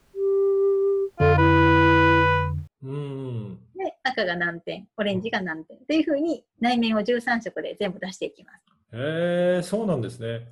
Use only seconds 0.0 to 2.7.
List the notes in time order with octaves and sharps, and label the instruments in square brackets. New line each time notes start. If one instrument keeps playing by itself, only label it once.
[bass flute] G4
[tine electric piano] F2 D3 [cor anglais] F4 [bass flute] A4
[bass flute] E4 [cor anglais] B4